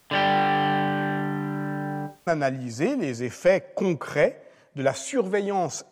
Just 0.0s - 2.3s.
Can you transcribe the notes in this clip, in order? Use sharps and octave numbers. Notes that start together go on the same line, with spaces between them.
D3 G3 G4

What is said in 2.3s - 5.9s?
analysé les effets concrets de la surveillance